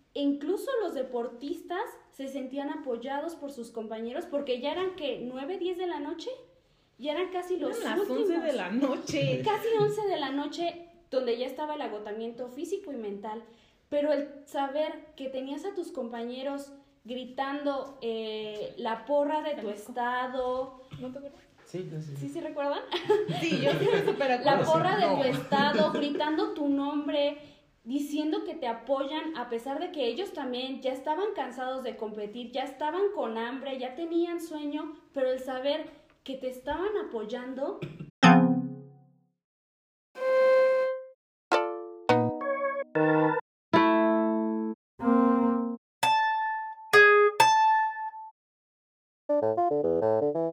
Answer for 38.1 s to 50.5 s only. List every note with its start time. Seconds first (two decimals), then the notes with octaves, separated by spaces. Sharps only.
38.23 C#3 F3 B3 C4
40.20 C5
41.52 F4 A4 D5
42.09 A#2 B3 D#4
42.41 C#5
42.95 D#3 A#4 B4 A5
43.73 A3 E4
45.00 A#3 C4
46.03 A5
46.93 G#4
47.40 A5
49.29 D4
49.42 A2
49.57 F4
49.71 D3
49.83 E2
50.02 A2
50.21 D3
50.34 E3